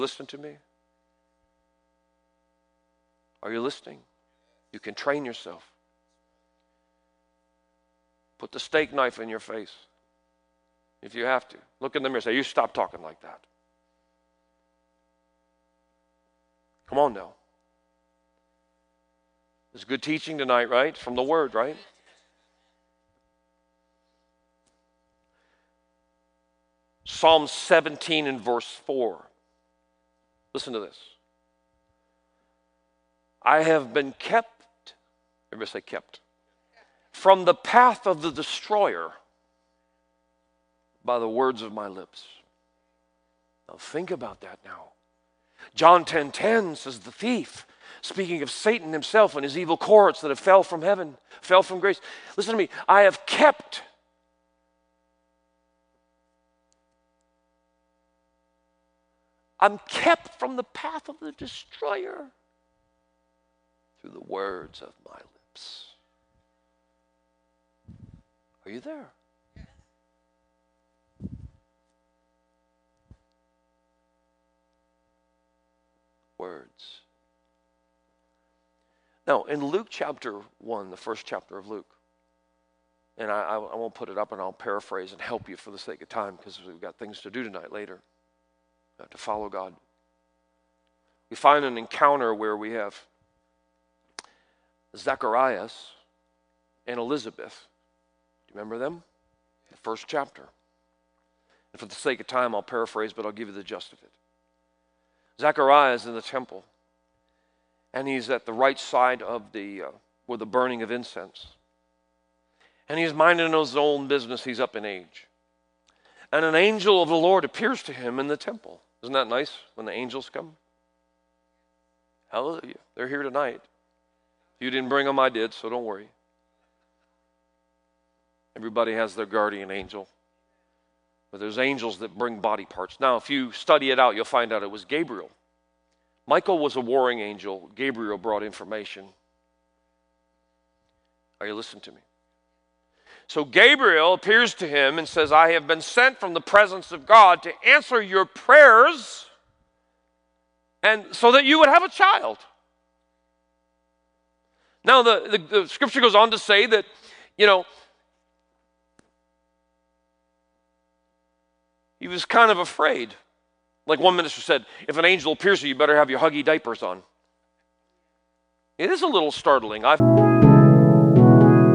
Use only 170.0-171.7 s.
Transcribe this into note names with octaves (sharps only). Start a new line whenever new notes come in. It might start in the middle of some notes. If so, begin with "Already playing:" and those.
Already playing: B2 A3 C#4 E4
G#4
C#3 E3 G#3 C#4 E4 A4
B2 G#3 B3 E4 F#4
G#4